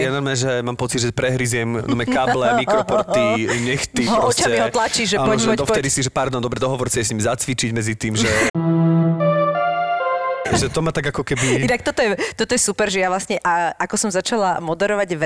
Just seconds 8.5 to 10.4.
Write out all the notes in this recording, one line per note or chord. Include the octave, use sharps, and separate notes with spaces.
E3
D5
F5
C5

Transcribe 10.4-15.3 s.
že to má tak ako keby... Inak toto je, toto je super, že ja vlastne, a ako som začala moderovať v